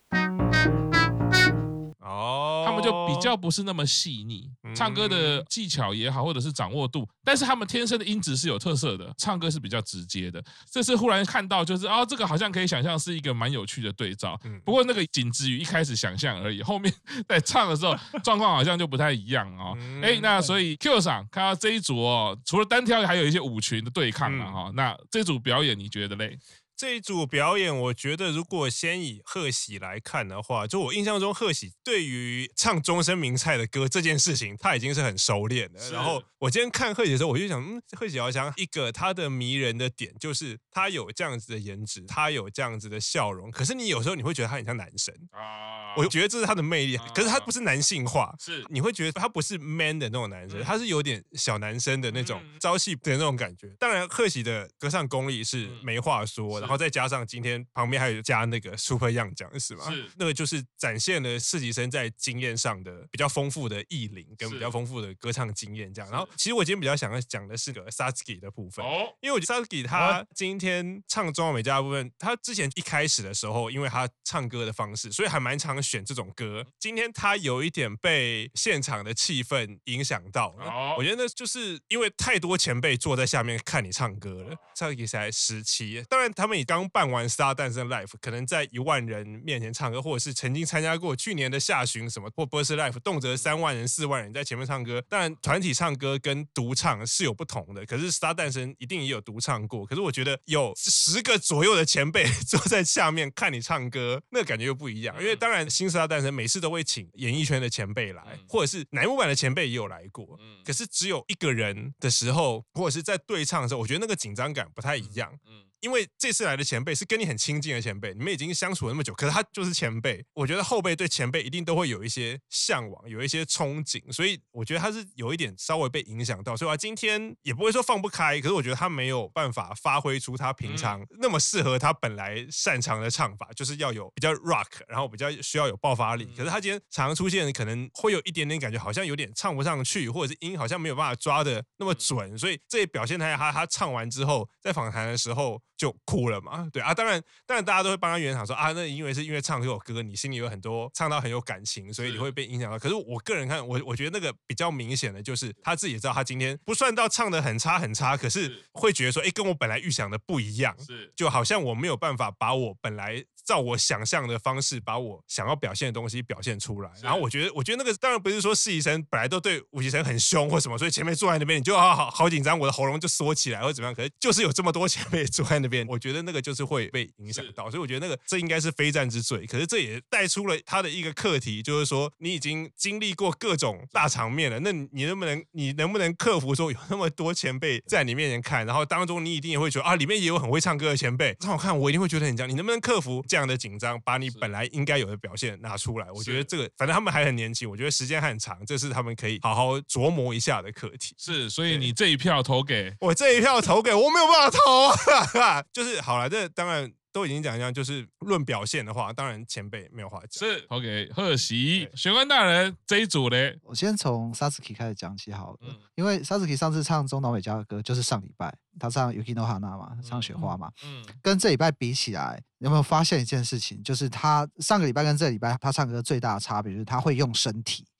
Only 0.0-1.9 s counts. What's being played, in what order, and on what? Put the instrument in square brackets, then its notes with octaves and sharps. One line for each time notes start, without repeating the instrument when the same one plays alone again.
[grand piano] F#3 [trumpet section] D#4
[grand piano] A#1
[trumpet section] D#4
[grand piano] D#3
[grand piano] A#1 [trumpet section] E4
[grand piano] A#1
[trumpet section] F#4
[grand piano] D#3